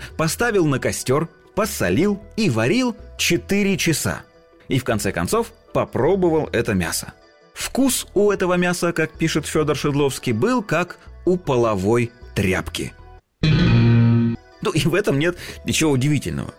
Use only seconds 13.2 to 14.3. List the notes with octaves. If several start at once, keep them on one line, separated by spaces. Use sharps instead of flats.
D#3
B2
F3
A#2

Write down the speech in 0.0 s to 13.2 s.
поставил на костер, посолил и варил 4 часа. И в конце концов попробовал это мясо. Вкус у этого мяса, как пишет Федор Шедловский, был как у половой тряпки.